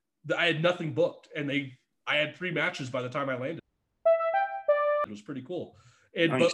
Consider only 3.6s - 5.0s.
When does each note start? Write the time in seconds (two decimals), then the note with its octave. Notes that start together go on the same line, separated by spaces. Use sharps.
4.05 E5
4.19 E5
4.34 G5
4.68 D5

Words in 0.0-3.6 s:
I had nothing booked, and they I had three matches by the time I landed.